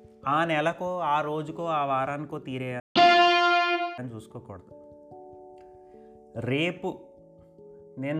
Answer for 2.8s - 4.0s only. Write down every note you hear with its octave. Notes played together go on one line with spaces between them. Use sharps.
F4 F5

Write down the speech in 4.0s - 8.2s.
అని చూసుకోకూడదు. రేపు నేను